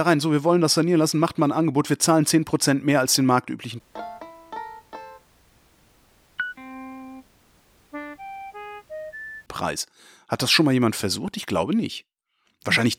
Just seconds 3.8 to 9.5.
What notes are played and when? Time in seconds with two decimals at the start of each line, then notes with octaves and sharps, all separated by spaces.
3.95 A3 C5 F5
4.21 E4
4.52 A4 A#4
4.93 A4 C5
6.40 F#6
6.57 C4
7.92 D4
8.18 G5
8.53 G#4
8.89 D#5
9.12 A6